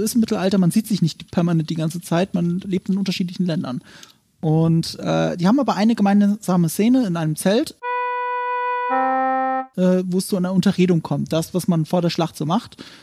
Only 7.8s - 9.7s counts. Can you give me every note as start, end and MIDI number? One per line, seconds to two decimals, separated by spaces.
7.84 9.19 71
8.90 9.60 60